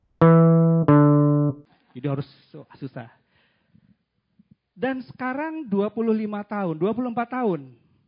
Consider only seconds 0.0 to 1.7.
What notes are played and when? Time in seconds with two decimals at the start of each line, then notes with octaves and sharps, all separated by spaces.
0.21 E3
0.88 D3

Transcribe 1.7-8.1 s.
Jadi harus susah. Dan sekarang 25 tahun, 24 tahun